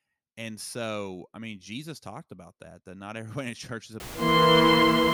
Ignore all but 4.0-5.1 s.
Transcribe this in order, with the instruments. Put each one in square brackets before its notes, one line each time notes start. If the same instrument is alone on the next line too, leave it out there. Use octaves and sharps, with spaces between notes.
[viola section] E3 A#3 C6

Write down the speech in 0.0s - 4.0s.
And so, I mean, Jesus talked about that, that not everyone in church is a